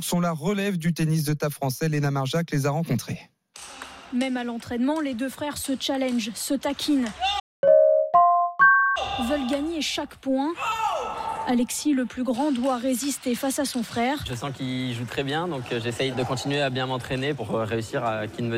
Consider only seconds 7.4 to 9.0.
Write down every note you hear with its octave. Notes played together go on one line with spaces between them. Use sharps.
C#5 D#5
F5 C6
C#6 G6